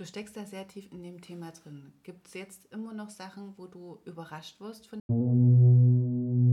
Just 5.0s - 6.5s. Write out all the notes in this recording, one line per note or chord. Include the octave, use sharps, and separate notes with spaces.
A#2
B2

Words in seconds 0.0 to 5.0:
steckst da sehr tief in dem Thema drin. Gibt es jetzt immer noch Sachen, wo du überrascht wirst von